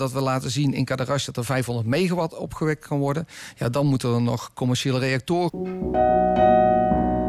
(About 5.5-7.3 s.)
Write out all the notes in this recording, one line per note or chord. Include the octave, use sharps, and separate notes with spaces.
F#3
B1
D#5 F#5
F#3
A#2 D#5 F#5
A#2
B1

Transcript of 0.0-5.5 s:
dat we laten zien in Cadarache dat er 500 megawatt opgewekt kan worden. Ja, dan moeten er nog commerciële reactoren